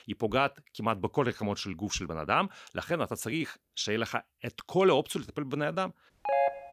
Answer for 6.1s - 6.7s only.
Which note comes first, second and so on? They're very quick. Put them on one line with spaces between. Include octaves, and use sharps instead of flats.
G#5 C#5 F5